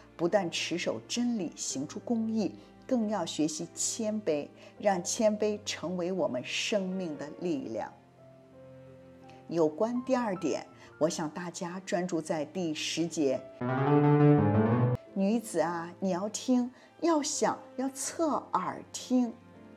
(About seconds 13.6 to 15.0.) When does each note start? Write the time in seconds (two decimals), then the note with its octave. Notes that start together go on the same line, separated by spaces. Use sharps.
13.61 B2
13.69 C3
13.77 C#3
13.86 D3
14.03 D3
14.20 D3
14.38 G#2
14.54 A2
14.65 A#2
14.71 B2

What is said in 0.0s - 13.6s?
不但持守真理，行出公义，更要学习谦卑，让谦卑成为我们生命的力量。有关第二点，我想大家专注在第十节：